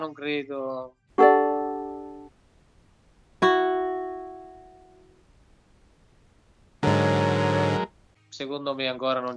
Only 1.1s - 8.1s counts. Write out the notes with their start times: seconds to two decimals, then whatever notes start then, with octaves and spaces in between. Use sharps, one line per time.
1.18 D4 G4 A4 D5 F#5 E6
3.42 E4 F#4
6.83 G#2 D3 F#3 G#3 A#4 C#5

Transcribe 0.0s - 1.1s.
non credo.